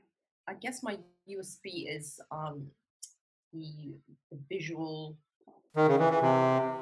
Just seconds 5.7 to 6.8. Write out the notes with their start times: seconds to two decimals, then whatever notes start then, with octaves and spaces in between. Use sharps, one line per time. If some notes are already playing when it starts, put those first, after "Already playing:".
5.76 D#3
5.88 C#3
5.99 E3
6.10 E3
6.22 C3